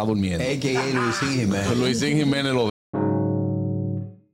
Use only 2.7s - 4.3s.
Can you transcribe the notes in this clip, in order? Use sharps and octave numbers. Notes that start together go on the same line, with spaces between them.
G#2 C#3 F#3